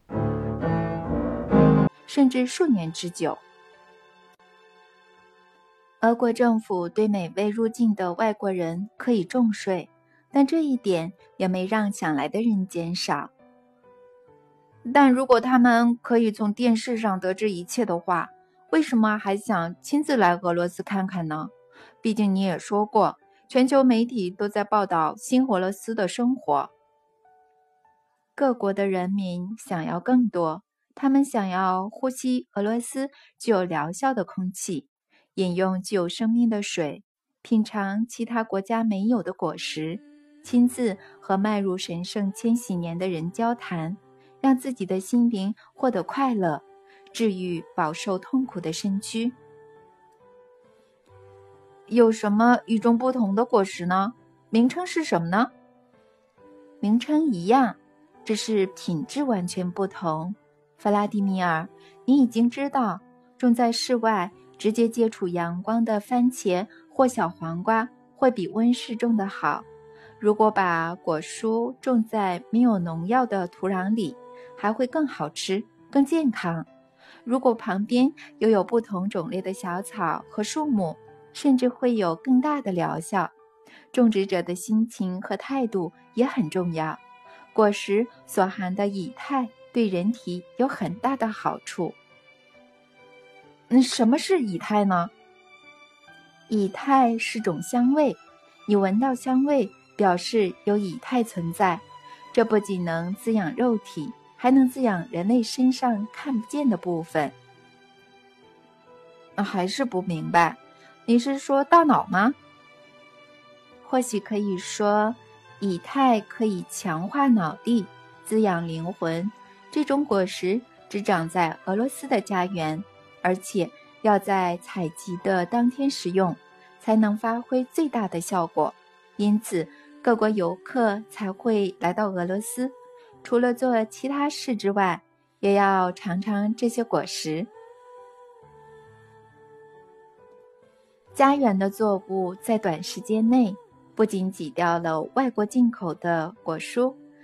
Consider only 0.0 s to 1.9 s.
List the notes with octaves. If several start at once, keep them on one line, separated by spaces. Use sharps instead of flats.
D2 A2
A2 E3
A#1 E2
C2 D#3 F#3 G#3 A#3 C4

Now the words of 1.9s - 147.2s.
甚至数年之久。俄国政府对每位入境的外国人可以重税，但这一点也没让想来的人减少。但如果他们可以从电视上得知一切的话，为什么还想亲自来俄罗斯看看呢？毕竟你也说过。全球媒体都在报道新俄罗斯的生活。各国的人民想要更多，他们想要呼吸俄罗斯具有疗效的空气，饮用具有生命的水，品尝其他国家没有的果实，亲自和迈入神圣千禧年的人交谈，让自己的心灵获得快乐，治愈饱受痛苦的身躯。有什么与众不同的果实呢？名称是什么呢？名称一样，只是品质完全不同。弗拉迪米尔，你已经知道，种在室外直接接触阳光的番茄或小黄瓜会比温室种的好。如果把果蔬种在没有农药的土壤里，还会更好吃、更健康。如果旁边又有不同种类的小草和树木，甚至会有更大的疗效。种植者的心情和态度也很重要。果实所含的以太对人体有很大的好处。嗯，什么是以太呢？以太是种香味，你闻到香味，表示有以太存在。这不仅能滋养肉体，还能滋养人类身上看不见的部分。那还是不明白。你是说大脑吗？或许可以说，以太可以强化脑力，滋养灵魂。这种果实只长在俄罗斯的家园，而且要在采集的当天食用，才能发挥最大的效果。因此，各国游客才会来到俄罗斯，除了做其他事之外，也要尝尝这些果实。家园的作物在短时间内不仅挤掉了外国进口的果蔬，